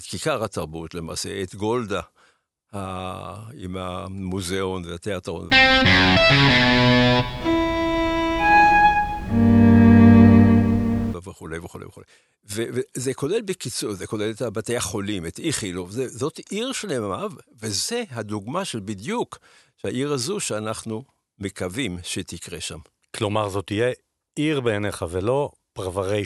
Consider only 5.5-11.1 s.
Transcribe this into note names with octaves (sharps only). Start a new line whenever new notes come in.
C4
F#2
E5
C#3
B2
E4
G#5
G2 A#3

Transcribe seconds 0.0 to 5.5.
את כיכר התרבות למעשה, את גולדה, עם המוזיאון והתיאטרון